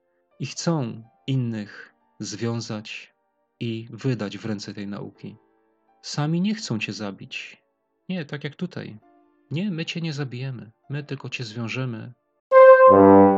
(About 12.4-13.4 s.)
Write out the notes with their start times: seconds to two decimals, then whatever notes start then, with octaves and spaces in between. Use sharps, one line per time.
12.53 C5
12.89 G2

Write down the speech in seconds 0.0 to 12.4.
i chcą innych związać i wydać w ręce tej nauki. Sami nie chcą cię zabić. Nie, tak jak tutaj. Nie, my cię nie zabijemy. My tylko cię zwiążemy